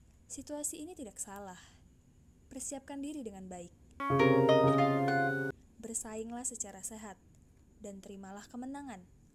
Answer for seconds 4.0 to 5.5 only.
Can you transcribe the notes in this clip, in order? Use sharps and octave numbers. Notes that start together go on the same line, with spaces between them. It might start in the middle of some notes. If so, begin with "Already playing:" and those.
Already playing: C#4
C#3
C3 A#4
D#5
C#3
F4
F#5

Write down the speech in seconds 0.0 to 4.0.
Situasi ini tidak salah. Persiapkan diri dengan baik.